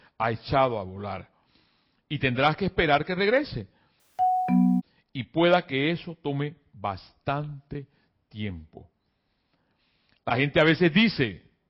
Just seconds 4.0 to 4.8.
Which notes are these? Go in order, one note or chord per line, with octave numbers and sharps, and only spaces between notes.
F#5
F#3 B3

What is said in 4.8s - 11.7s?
Y pueda que eso tome bastante tiempo. La gente a veces dice,